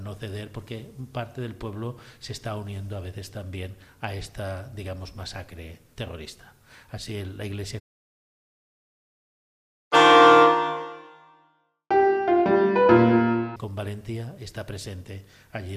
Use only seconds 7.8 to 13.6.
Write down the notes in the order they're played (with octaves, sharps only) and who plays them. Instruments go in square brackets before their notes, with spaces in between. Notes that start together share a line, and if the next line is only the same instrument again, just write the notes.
[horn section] D#3 D4 F4 A#4 C5
[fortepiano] G4
F4
G3
B4
A#2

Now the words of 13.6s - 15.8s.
con valentía está presente allí